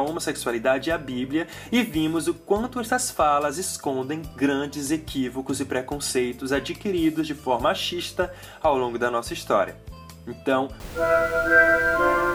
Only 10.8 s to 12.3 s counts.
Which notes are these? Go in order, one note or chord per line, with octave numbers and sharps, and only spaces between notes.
E4 B4 F6
F6
F6
E4 B4 G6
F6
D4 F4 C5 C6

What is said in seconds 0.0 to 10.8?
homossexualidade e a Bíblia e vimos o quanto essas falas escondem grandes equívocos e preconceitos adquiridos de forma machista ao longo da nossa história. Então,